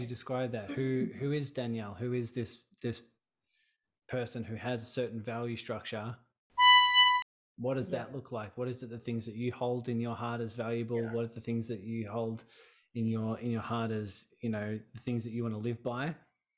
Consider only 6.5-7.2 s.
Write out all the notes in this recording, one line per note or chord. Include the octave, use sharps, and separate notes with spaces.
B5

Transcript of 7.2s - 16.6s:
what does yeah. that look like what is it the things that you hold in your heart as valuable yeah. what are the things that you hold in your in your heart as you know the things that you want to live by